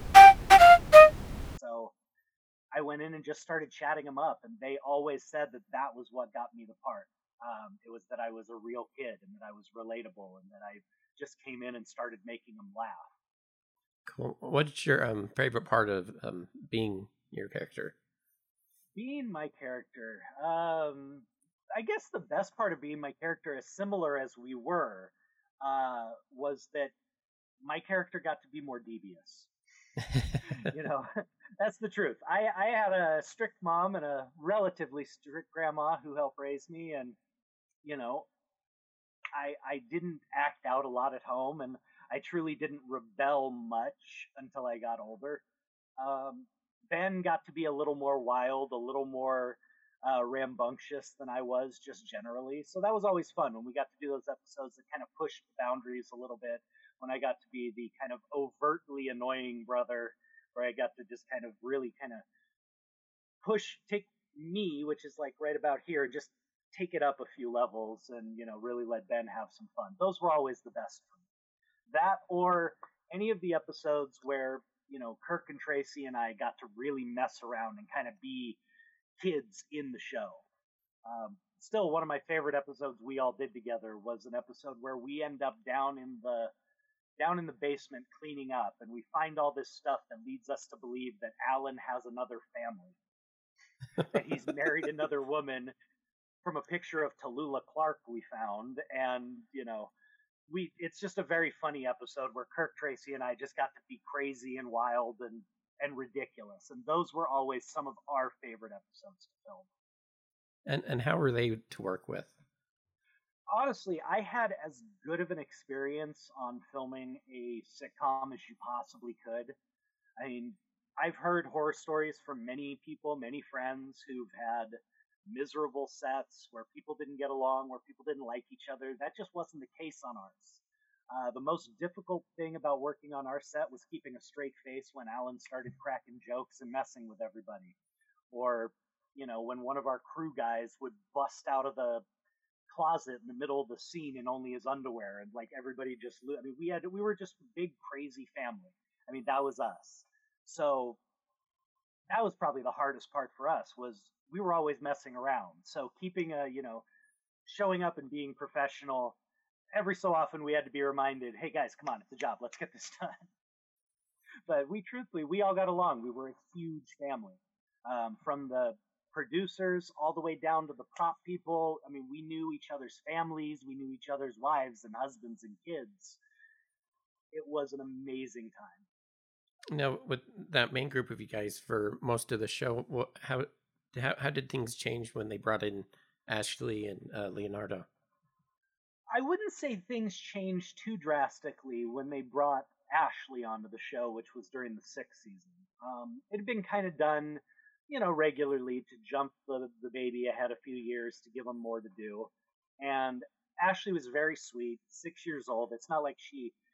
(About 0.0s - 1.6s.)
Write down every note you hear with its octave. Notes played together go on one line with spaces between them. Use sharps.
G5
G5
F5
D#5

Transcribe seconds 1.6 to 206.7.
So I went in and just started chatting them up, and they always said that that was what got me the part. Um, it was that I was a real kid and that I was relatable and that I just came in and started making them laugh. Cool. What's your um, favorite part of um, being your character? being my character um i guess the best part of being my character is similar as we were uh was that my character got to be more devious. You know that's the truth. I i had a strict mom and a relatively strict grandma who helped raise me and you know i i didn't act out a lot at home and i truly didn't rebel much until i got older. Um ben got to be a little more wild a little more uh, rambunctious than i was just generally so that was always fun when we got to do those episodes that kind of pushed the boundaries a little bit when I got to be the kind of overtly annoying brother, where I got to just kind of really kind of push, take me, which is like right about here, just take it up a few levels and, you know, really let Ben have some fun. Those were always the best for me. That or any of the episodes where, you know, Kirk and Tracey and I got to really mess around and kind of be kids in the show. Um, still, one of my favorite episodes we all did together was an episode where we end up down in the down in the basement cleaning up and we find all this stuff that leads us to believe that Alan has another family. that he's married another woman from a picture of Tallulah Clark we found, and you know, we it's just a very funny episode where Kirk Tracey and I just got to be crazy and wild and and ridiculous, and those were always some of our favorite episodes to film. And and how were they to work with? honestly, I had as good of an experience on filming a sitcom as you possibly could. I mean, I've heard horror stories from many people, many friends who've had miserable sets where people didn't get along, where people didn't like each other. That just wasn't the case on ours. Uh, the most difficult thing about working on our set was keeping a straight face when Alan started cracking jokes and messing with everybody. Or, you know, when one of our crew guys would bust out of the closet in the middle of the scene in only his underwear and like everybody just i mean we had we were just a big crazy family. I mean that was us. So that was probably the hardest part for us was we were always messing around. So keeping a you know showing up and being professional every so often we had to be reminded hey guys come on it's a job let's get this done but we truthfully we all got along we were a huge family um, from the producers all the way down to the prop people. I mean, we knew each other's families, we knew each other's wives and husbands and kids. It was an amazing time. Now, with that main group of you guys for most of the show, how how how did things change when they brought in Ashley and uh, Leonardo? I wouldn't say things changed too drastically when they brought Ashley onto the show, which was during the sixth season. Um, it had been kind of done you know, regularly to jump the, the baby ahead a few years to give him more to do. And Ashley was very sweet, six years old. It's not like she,